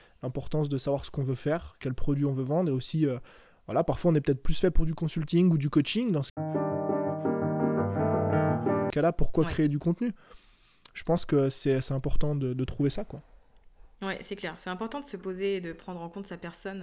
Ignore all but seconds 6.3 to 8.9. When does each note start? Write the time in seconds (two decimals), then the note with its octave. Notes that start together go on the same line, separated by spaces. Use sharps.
6.37 D#3
6.54 G3 D4
6.71 D#3
6.89 G3 D4
7.06 D#3
7.25 G3 A#3
7.42 D#3
7.60 G3 A#3
7.77 G2
7.95 D#3 A3
8.13 G2
8.30 D#3 A3
8.48 A#2
8.66 G3 D4